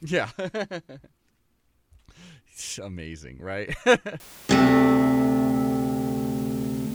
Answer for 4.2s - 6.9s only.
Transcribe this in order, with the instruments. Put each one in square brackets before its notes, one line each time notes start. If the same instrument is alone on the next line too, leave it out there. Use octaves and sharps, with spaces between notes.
[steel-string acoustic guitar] D2 C3 A3